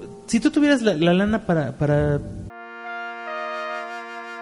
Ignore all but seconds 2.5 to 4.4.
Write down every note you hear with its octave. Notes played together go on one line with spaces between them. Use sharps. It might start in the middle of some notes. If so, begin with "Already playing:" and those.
Already playing: A#3 F4
F5
D#5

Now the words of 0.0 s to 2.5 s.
Si tú tuvieras la, la lana para, para